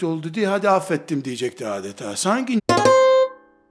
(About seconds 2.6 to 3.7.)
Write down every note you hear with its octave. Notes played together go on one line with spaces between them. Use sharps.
F4
G#4
C5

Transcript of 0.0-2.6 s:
oldu diye hadi affettim diyecekti adeta. Sanki